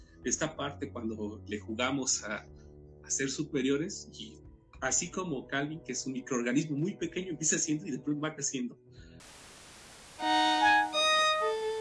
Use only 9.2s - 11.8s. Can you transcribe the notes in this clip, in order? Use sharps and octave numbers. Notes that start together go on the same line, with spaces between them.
D#4 F#5
G#5
D#5 D#6
A4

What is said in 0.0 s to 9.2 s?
Esta parte cuando le jugamos a, a ser superiores y así como Calvin, que es un microorganismo muy pequeño, empieza siendo y después va creciendo